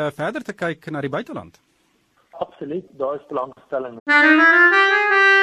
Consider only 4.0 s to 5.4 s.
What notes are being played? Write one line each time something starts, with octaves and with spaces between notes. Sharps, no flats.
D4
D#4
E4
F4
G4
G#4
G4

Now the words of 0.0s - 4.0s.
uh, verder te kyk na die buiteland? Absoluut, daar is belangstelling